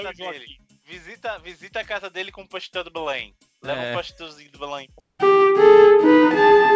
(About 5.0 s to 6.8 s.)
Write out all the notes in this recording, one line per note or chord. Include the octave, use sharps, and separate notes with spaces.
G4
G#4 A4
D#4 B4
G#4 A5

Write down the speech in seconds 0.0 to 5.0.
Dele. Visita, visita a casa dele com o pastor do Belém. Leva É. um pastorzinho do Belém.